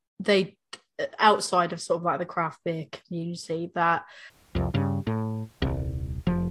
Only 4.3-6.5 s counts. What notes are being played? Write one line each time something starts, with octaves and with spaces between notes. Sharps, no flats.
C2 F2
G2 C#3
A2
D#1 C2
F1 F3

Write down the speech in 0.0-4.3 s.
they outside of sort of like the craft beer community that